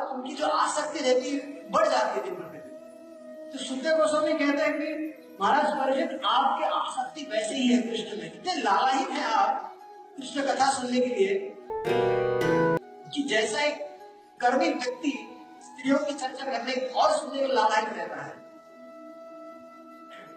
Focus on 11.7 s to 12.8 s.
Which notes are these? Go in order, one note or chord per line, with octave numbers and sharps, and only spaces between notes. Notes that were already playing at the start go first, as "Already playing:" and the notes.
Already playing: A4
B2 G3 A#3
C#3 E3 A3 B4